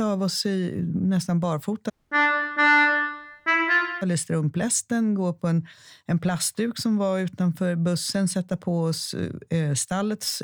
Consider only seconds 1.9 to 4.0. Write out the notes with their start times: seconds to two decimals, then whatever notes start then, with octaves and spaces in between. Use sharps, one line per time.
2.13 D4
2.58 D4
3.47 E4
3.69 F4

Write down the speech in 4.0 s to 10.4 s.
eller strumplästen, gå på en, en plastduk som var utanför bussen, sätta på oss eh, stallets